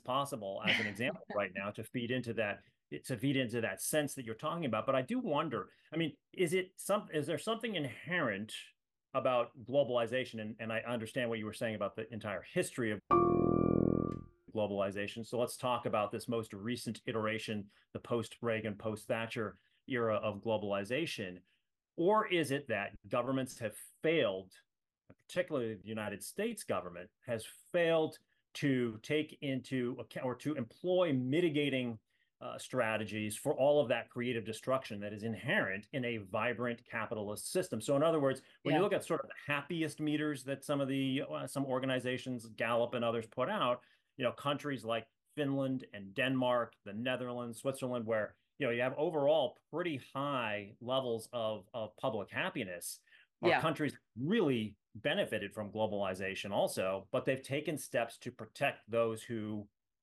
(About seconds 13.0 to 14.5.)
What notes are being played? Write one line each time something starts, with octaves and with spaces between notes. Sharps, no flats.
E1 F4 C#6 D6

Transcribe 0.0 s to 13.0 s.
possible as an example right now to feed into that to feed into that sense that you're talking about. But I do wonder, I mean, is it some is there something inherent about globalization and, and I understand what you were saying about the entire history of